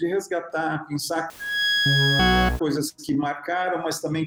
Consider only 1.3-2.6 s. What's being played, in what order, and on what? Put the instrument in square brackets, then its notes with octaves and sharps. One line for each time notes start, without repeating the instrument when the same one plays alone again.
[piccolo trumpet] G#6
[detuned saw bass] C#3
[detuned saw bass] B1 [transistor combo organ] F#3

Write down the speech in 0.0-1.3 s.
de resgatar, pensar